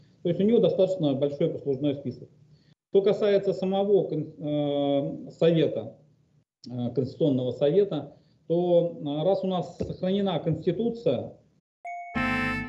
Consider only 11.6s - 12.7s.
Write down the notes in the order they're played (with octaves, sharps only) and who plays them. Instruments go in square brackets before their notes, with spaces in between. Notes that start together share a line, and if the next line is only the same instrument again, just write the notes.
[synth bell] F5 C#7
[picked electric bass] G1 D#3 A3 [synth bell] B3 [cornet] C4 [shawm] A4